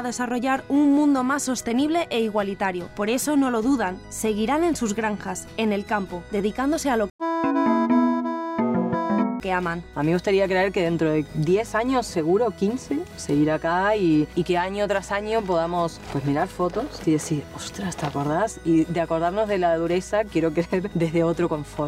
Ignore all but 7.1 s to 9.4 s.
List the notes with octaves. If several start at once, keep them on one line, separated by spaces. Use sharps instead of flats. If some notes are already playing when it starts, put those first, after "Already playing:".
E4
C#4
E4
A#3
B3 E4
E4
B2 A#3
F#3
F#3 E4
G#3
B3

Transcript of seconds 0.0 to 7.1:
a desarrollar un mundo más sostenible e igualitario. Por eso no lo dudan, seguirán en sus granjas, en el campo, dedicándose a lo